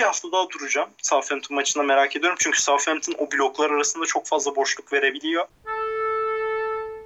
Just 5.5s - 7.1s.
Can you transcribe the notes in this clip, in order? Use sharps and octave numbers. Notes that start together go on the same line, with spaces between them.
A4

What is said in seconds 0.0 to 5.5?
hafta daha duracağım. Southampton maçında merak ediyorum. Çünkü Southampton o bloklar arasında çok fazla boşluk verebiliyor.